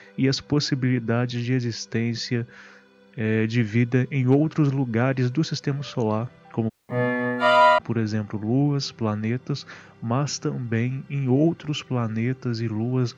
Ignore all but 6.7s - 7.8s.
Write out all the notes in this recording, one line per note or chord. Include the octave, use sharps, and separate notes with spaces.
B2
D#5 F5 B5 D6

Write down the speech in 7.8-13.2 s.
por exemplo luas, planetas, mas também em outros planetas e luas